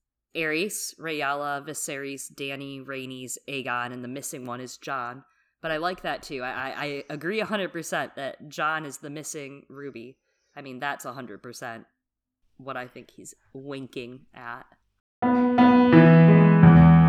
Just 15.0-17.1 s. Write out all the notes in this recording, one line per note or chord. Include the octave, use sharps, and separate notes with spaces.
B3
B3
E3
G#3
E2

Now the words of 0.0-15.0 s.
Aerys, Rhaella, Viserys, Dany, Rhaenys, Aegon, and the missing one is Jon. But I like that too. I, I, I agree 100% that Jon is the missing ruby. I mean, that's 100% what I think he's winking at.